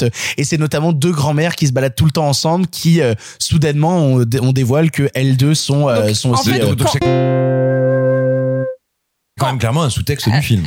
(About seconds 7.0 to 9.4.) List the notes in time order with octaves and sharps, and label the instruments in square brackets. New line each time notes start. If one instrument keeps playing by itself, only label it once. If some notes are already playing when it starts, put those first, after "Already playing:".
[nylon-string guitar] C3 F4 [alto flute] C5